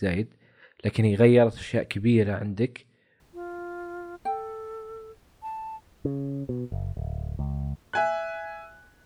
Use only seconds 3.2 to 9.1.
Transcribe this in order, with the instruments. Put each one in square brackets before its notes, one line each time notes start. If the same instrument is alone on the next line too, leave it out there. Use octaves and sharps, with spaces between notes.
[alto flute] F4
[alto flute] A4 [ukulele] G5
[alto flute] A5
[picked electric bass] C#3
B2
F#1
D1
C#2
[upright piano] E5 G#5 F#6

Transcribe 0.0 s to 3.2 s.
زايد لكن هي غيرت أشياء كبيرة عندك.